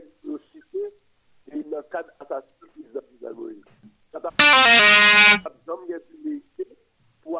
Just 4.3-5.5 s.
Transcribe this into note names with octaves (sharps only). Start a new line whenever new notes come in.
D4
C4
A#3
G#3